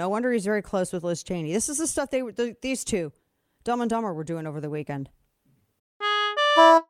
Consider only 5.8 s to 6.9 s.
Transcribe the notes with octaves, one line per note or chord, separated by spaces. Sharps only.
G#4
D5
E4